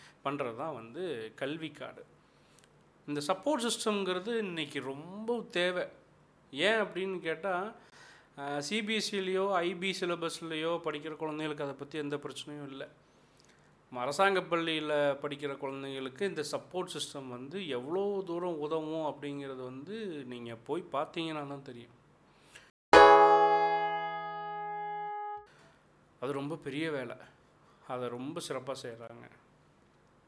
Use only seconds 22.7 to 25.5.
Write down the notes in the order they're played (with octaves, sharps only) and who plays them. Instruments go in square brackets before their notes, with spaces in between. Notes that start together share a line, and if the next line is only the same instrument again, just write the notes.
[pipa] E3 B4 C#5 [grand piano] G#4